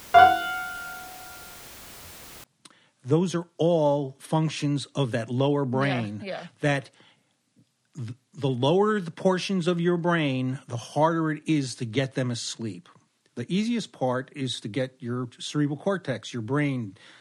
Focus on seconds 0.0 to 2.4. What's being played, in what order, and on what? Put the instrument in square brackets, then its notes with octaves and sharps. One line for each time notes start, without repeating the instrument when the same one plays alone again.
[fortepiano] F5 F#5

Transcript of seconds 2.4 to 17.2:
Those are all functions of that lower brain. yeah. That th- the lower the portions of your brain, the harder it is to get them asleep. The easiest part is to get your cerebral cortex, your brain,